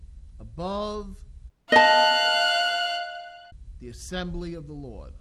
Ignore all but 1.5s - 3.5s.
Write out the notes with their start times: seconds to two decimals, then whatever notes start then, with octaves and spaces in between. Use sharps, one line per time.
1.72 D#5 F5 A5 F#6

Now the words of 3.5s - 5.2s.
the assembly of the Lord?